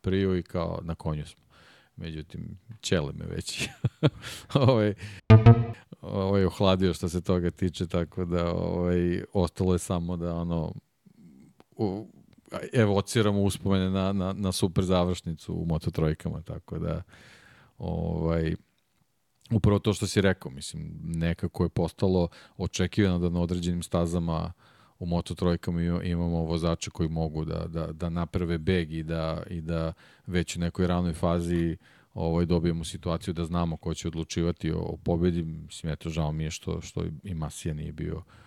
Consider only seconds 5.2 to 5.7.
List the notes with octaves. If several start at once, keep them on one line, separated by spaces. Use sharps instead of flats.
A2
A#2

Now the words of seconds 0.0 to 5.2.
Prix i kao na konju smo. Međutim, ćele me već ovaj,